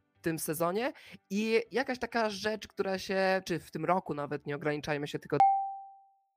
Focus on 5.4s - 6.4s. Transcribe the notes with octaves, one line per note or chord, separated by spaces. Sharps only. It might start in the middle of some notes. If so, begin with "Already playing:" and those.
Already playing: G5